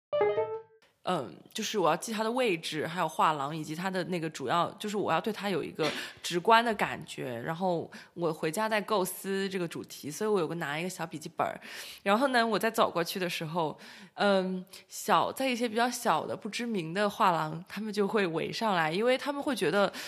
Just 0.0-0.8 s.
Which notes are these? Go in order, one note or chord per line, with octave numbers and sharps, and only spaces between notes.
D5
G#4
D#5
A4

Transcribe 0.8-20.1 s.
嗯，就是我要记它的位置，还有画廊以及它的那个主要，就是我要对它有一个直观的感觉。然后我回家再构思这个主题，所以我有个拿一个小笔记本然后呢，我在走过去的时候，嗯，小在一些比较小的不知名的画廊，他们就会围上来，因为他们会觉得